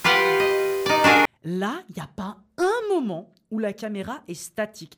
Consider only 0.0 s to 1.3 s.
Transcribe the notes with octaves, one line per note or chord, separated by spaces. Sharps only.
F4 G4 B4 F5 F#5
D#5
D#4 D5
D4 F#4 G#4 A#4